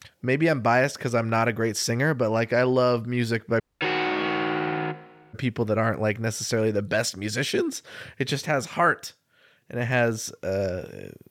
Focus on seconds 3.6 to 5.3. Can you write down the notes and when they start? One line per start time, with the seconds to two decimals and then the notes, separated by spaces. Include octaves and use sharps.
3.82 D#3 F#4